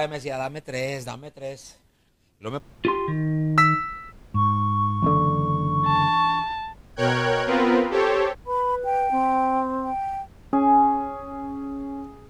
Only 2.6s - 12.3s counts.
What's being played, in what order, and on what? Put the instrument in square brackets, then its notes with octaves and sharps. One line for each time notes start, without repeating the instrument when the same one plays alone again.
[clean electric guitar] F4 G4 C6
D#3
[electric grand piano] E6 B6
[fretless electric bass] G#2 [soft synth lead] C#6
[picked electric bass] F#1 D3 [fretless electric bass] E3 C4 D4
[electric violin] A5
[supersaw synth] B2 A#4 C#5 G5 F#6 G#6
B3 C4 F4 A#4 B4
G4 A4 C5 C#5
[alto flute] B4 [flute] B5
[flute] G5
[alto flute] C4
[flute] G5
[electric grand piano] C#4 [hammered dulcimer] G#4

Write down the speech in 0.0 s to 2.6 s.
y me decía, dame tres, dame tres. Luego me